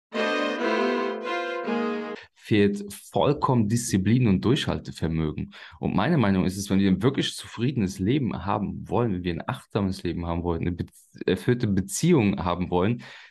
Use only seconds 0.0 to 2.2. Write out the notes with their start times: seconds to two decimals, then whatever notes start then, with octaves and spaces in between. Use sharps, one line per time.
0.14 A3 B3 D4 F#4 C5 D#5
0.58 A3 B3 E4 F4 G4 C5
1.23 F4 B4 C5
1.62 D#3 G#3 A#3 G#4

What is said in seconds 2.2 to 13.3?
fehlt vollkommen Disziplin und Durchhaltevermögen. Und meine Meinung ist es, wenn wir ein wirklich zufriedenes Leben haben wollen, wenn wir ein achtsames Leben haben wollen, eine be erfüllte Beziehung haben wollen,